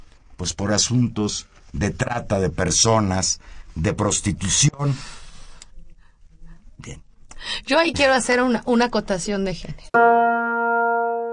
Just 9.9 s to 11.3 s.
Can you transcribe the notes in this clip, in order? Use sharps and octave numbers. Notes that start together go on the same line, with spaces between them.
A#3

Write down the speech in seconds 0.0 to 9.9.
pues por asuntos de trata de personas, de prostitución. Bien. Yo ahí quiero hacer una, una acotación de género.